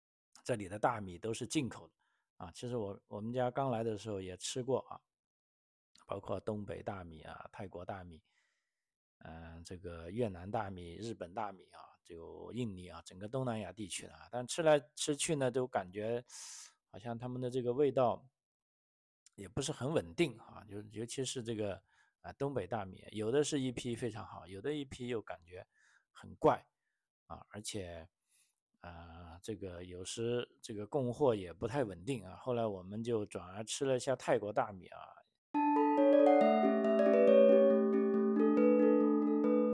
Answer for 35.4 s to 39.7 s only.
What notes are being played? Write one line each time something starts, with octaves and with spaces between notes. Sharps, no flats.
D4 A5
A4 B5
D4 C#5
D5
A4
F#5
A3 E5
C#4 G4
A3 E5
D5
C#4 G4
B4
A3 C#5
C#4 G4
A3
C#4 G4
A3
D4 A4
A3 B4
D4 A4
A3
D4 A4
A3 B4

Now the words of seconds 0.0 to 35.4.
这里的大米都是进口的啊，其实我我们家刚来的时候也吃过啊，包括东北大米啊、泰国大米，嗯，这个越南大米、日本大米啊，就印尼啊，整个东南亚地区的啊，但吃来吃去呢，都感觉好像他们的这个味道也不是很稳定啊，就尤其是这个啊东北大米，有的是一批非常好，有的一批又感觉很怪啊，而且。啊，这个有时这个供货也不太稳定啊。后来我们就转而吃了一下泰国大米啊，